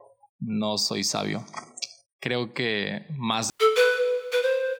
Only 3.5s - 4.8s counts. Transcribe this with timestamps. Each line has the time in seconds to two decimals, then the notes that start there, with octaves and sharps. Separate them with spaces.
3.60 A4
3.76 B4
4.32 B4
4.43 C5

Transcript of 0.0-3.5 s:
No soy sabio. Creo que más